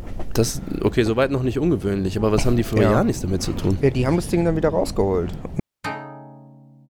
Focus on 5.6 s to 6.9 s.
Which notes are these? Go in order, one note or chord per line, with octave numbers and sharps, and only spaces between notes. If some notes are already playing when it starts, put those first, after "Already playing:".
C#3 A3 D#4 G#4 G5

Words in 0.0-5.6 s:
Das, okay, soweit noch nicht ungewöhnlich, aber was haben die Florianis damit zu tun? Ja, die haben das Ding dann wieder rausgeholt.